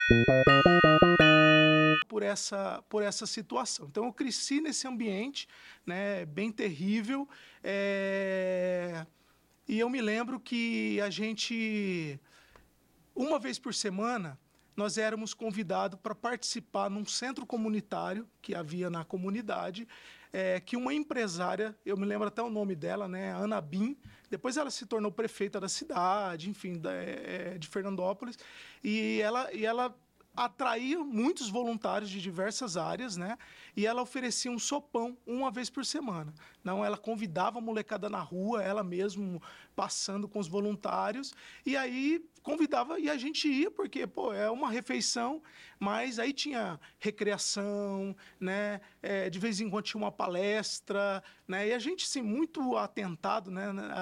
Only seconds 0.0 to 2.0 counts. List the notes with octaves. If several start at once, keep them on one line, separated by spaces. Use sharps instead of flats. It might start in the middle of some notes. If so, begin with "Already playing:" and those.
Already playing: F#6 A#6 D#7
A#2
C3
C#3 D#6 A#6 F7
F3
D#3
F3
D#3 F#6 A6 D#7 F#7